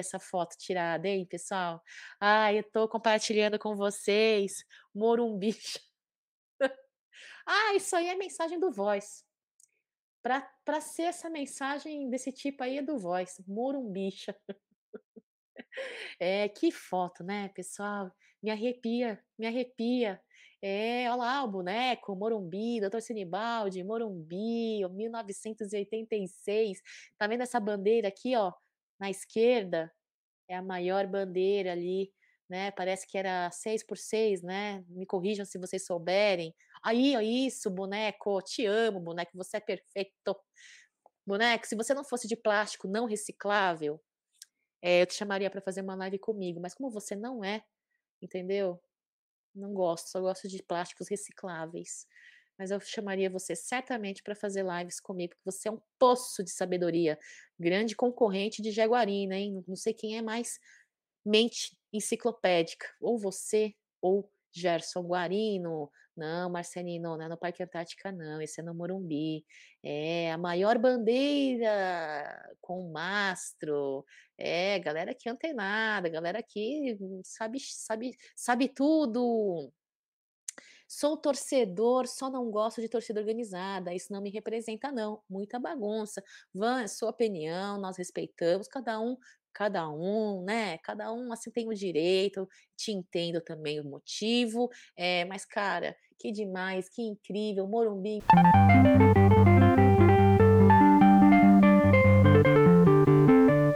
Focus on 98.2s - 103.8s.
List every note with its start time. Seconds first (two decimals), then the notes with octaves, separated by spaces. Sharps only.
98.30 A5
98.33 F3 G5
98.44 A5
98.54 G2 G5
98.69 F5
98.74 C4
98.85 D5
98.94 G2
99.00 A4
99.16 G2 G4
99.31 A4
99.36 G2
99.46 F4
99.57 C4 F4
99.77 G2 G4
99.98 G2 F4
100.09 G4
100.18 G2
100.39 G2 A4
100.60 G3
100.70 A5
100.81 D4
101.01 G3 G5
101.22 D4
101.32 F5
101.43 G3
101.63 D4 D5
101.84 G2
101.93 C5
102.04 G2
102.24 D3 C5
102.35 A4
102.45 D3 C5
102.56 A4
102.66 F3
102.86 D3 G4
103.07 D3 G4
103.28 C4 A4
103.48 D3 D5